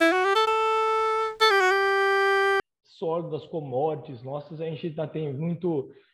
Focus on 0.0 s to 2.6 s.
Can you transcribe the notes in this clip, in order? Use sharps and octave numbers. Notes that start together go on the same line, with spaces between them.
E4
F#4
G4
A4
A4
A4
G4
F#4
G4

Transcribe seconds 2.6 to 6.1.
sólido das commodities nossas, a gente ainda tem muito.